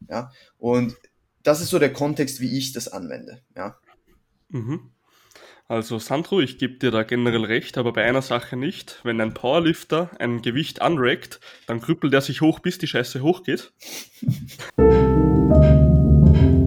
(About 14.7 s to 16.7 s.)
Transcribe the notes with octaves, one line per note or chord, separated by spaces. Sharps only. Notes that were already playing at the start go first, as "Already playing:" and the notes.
C2 A4
C3
D#3
C2
D2 D#5
C3
F3
D2
F2
C3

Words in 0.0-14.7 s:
Ja? Und das ist so der Kontext, wie ich das anwende. Ja? Mhm. Also Sandro, ich gebe dir da generell recht, aber bei einer Sache nicht. Wenn ein Powerlifter ein Gewicht anrackt, dann krüppelt er sich hoch, bis die Scheiße hochgeht.